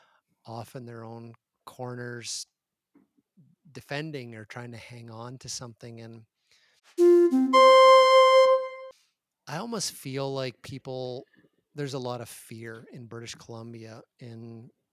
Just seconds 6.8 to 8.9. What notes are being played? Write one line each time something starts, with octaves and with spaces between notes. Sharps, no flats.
F4
C4
C5 C6